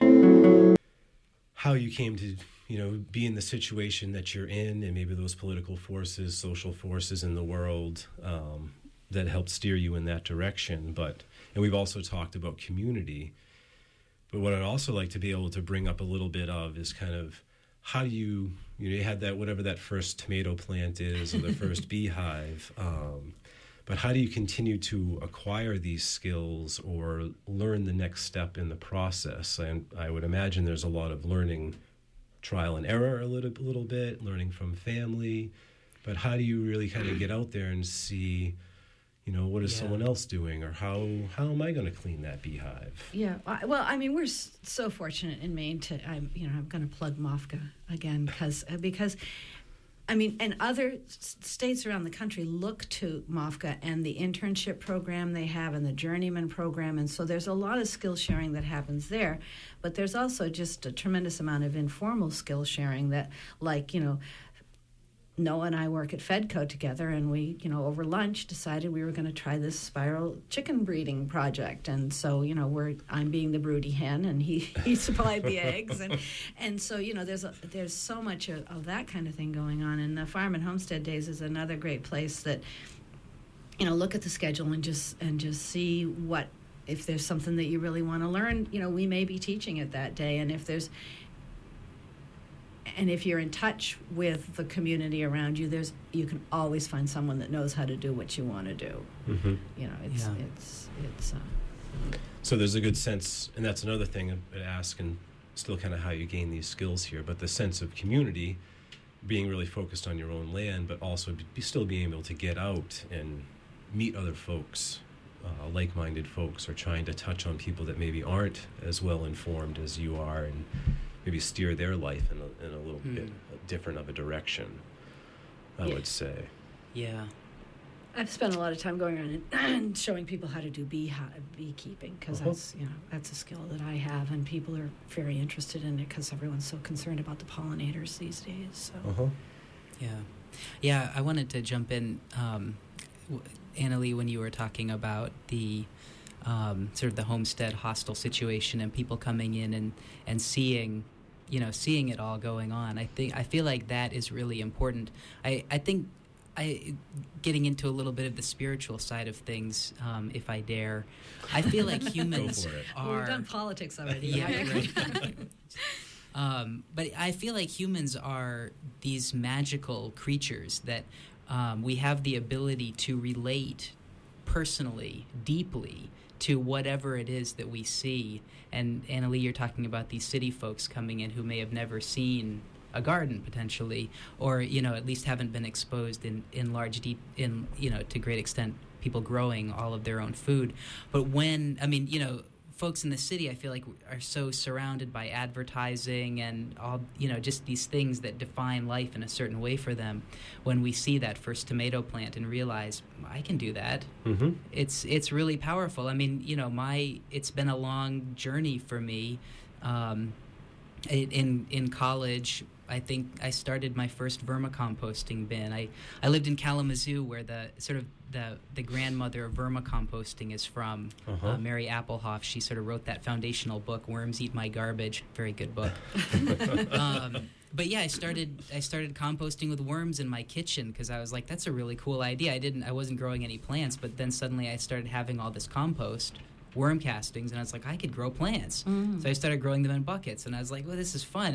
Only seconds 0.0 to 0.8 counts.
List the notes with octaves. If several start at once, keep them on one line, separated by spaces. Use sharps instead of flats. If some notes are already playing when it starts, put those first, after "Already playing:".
A2 C4
F#3
F#3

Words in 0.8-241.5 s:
how you came to you know be in the situation that you're in and maybe those political forces social forces in the world um, that helped steer you in that direction but and we've also talked about community. But what I'd also like to be able to bring up a little bit of is kind of how do you, you know, you had that, whatever that first tomato plant is or the first beehive. Um, but how do you continue to acquire these skills or learn the next step in the process? And I would imagine there's a lot of learning, trial and error a little, a little bit, learning from family. But how do you really kind of get out there and see? You know what is yeah. someone else doing or how how am i going to clean that beehive yeah well i mean we're so fortunate in maine to i'm you know i'm going to plug MOFGA again because uh, because I mean, and other states around the country look to MOFGA and the internship program they have and the journeyman program. And so there's a lot of skill sharing that happens there. But there's also just a tremendous amount of informal skill sharing that, like, you know, Noah and I work at Fedco together, and we, you know, over lunch decided we were going to try this spiral chicken breeding project. And so, you know, we're I'm being the broody hen, and he he supplied the eggs, and and so you know, there's a, there's so much of, of that kind of thing going on. And the Farm and Homestead Days is another great place that, you know, look at the schedule and just and just see what if there's something that you really want to learn. You know, we may be teaching it that day, and if there's and if you're in touch with the community around you, there's you can always find someone that knows how to do what you want to do. Mm-hmm. You know, it's yeah. it's it's. Uh, so there's a good sense, and that's another thing I ask, and still kind of how you gain these skills here. But the sense of community, being really focused on your own land, but also be, still being able to get out and meet other folks, uh, like-minded folks, or trying to touch on people that maybe aren't as well informed as you are, and maybe steer their life in a, in a little mm. bit different of a direction. I yeah. would say. Yeah. I've spent a lot of time going around and showing people how to do bee beekeeping because uh-huh. that's you know that's a skill that I have and people are very interested in it because everyone's so concerned about the pollinators these days. So. Uh-huh. Yeah, yeah. I wanted to jump in, um, Anneli, when you were talking about the um, sort of the homestead hostel situation and people coming in and, and seeing you know, seeing it all going on. I think I feel like that is really important. I I think. I getting into a little bit of the spiritual side of things, um, if I dare. I feel like humans are. Well, we've done politics already. Yeah, right. um, but I feel like humans are these magical creatures that um, we have the ability to relate personally, deeply to whatever it is that we see. And Anneli, you're talking about these city folks coming in who may have never seen a garden potentially, or you know at least haven't been exposed in in large deep in you know to great extent people growing all of their own food. But when I mean you know folks in the city, I feel like are so surrounded by advertising and all you know just these things that define life in a certain way for them. When we see that first tomato plant and realize I can do that, Mm-hmm. it's it's really powerful. I mean, you know, my it's been a long journey for me. Um, in- in in college, I think I started my first vermicomposting bin. I, I lived in Kalamazoo, where the sort of the the grandmother of vermicomposting is from, Uh-huh. uh, Mary Appelhof. She sort of wrote that foundational book, "Worms Eat My Garbage." Very good book. um, but yeah, I started I started composting with worms in my kitchen because I was like, that's a really cool idea. I didn't I wasn't growing any plants, but then suddenly I started having all this compost worm castings and I was like I could grow plants. So I started growing them in buckets and I was like, well this is fun